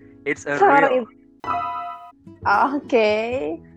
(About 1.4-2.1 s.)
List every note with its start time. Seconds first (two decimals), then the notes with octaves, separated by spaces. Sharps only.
1.44 B5
1.47 E6
1.50 D#6
1.53 F5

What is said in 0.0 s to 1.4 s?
It's a real.